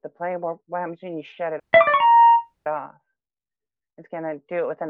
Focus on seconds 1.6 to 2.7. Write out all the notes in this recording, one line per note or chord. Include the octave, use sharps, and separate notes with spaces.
E5
D6
D5
C#6
A#5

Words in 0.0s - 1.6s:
the play. Well, what happens when you shut it